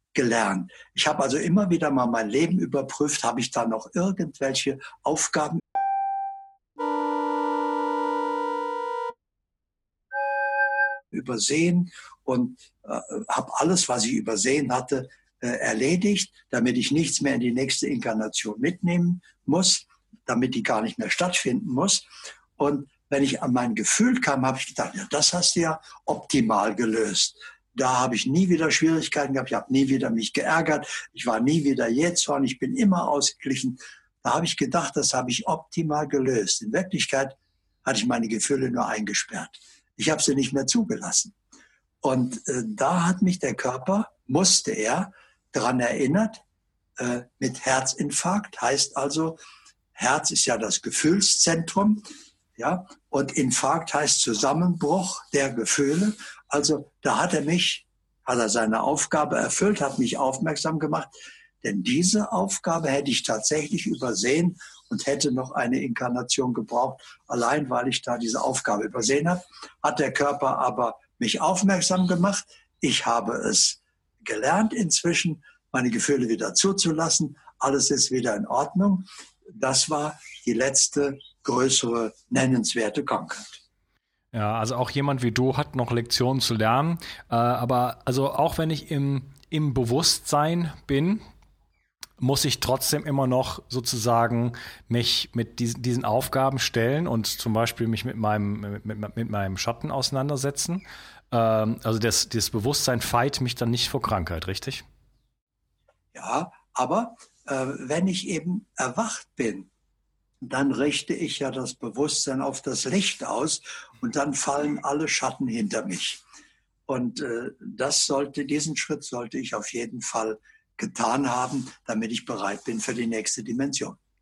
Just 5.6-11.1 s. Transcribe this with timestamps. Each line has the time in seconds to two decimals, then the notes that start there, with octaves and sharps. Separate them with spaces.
5.75 G5
6.79 D4 A#4 B4
10.13 C#5 G#5 G6